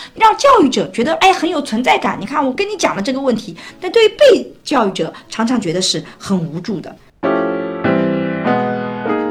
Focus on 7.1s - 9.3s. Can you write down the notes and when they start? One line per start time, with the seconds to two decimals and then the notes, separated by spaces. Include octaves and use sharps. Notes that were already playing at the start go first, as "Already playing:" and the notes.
7.23 F3 A3 C#4 E4 G4
7.84 E3 G3 C4
8.44 B2 G#3 B3
9.05 A#3 D#4 G#4